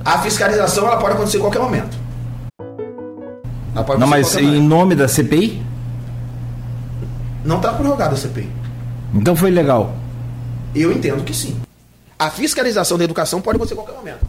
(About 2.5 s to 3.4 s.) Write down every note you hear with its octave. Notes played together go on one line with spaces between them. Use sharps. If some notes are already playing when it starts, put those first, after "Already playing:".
A1 B4
B3 A4
G#2 B4
B3 C#5
B4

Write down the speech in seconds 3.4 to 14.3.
Não, mas em momento. nome da CPI? Não está prorrogada a CPI. Então foi legal? Eu entendo que sim. A fiscalização da educação pode acontecer em qualquer momento.